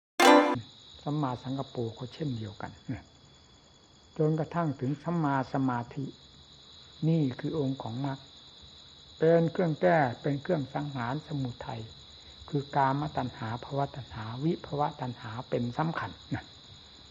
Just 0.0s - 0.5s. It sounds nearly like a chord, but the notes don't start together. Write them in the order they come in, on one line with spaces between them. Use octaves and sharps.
F4 C4 B4 D4